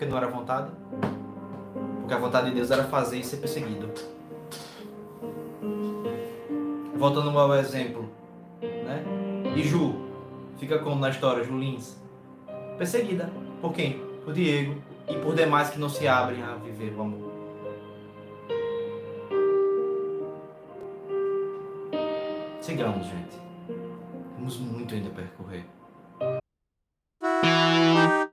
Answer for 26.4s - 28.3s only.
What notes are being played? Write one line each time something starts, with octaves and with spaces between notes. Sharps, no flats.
E4 F#4
E3
D#4 G4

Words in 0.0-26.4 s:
não era vontade. Porque a vontade de Deus era fazer e ser perseguido. Voltando ao exemplo, né? E Ju, fica como na história, Ju Lins? Perseguida. Por quem? Por Diego. E por demais que não se abrem a viver o amor. Sigamos, gente. Temos muito ainda a percorrer.